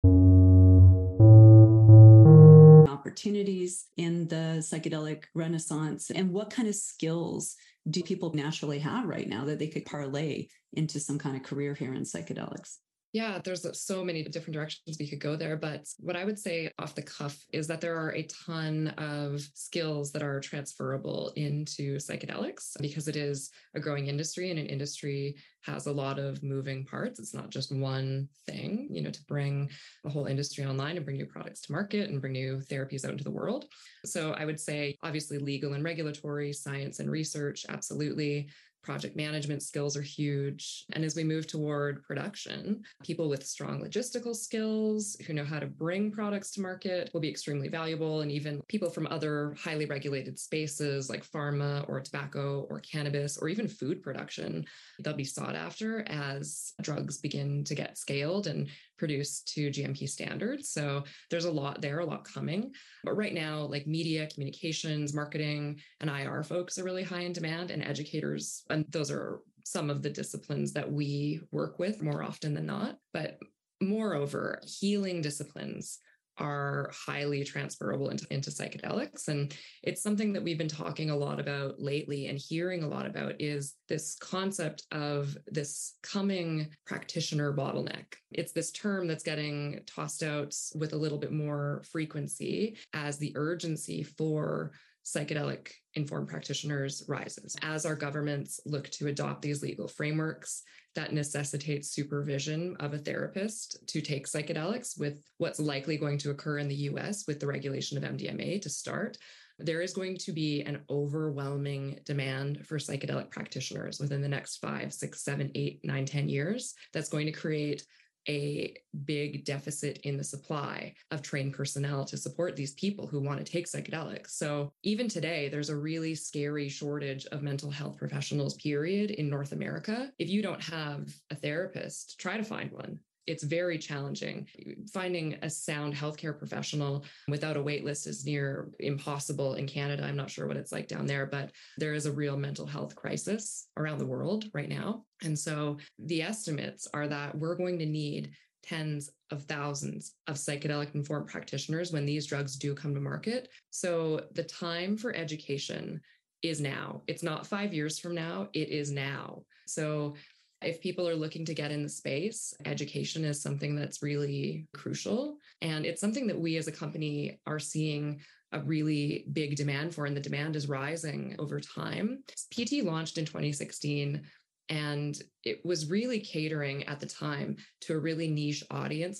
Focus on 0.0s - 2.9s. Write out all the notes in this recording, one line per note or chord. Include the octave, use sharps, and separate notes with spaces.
F#2
A2
A2
D#3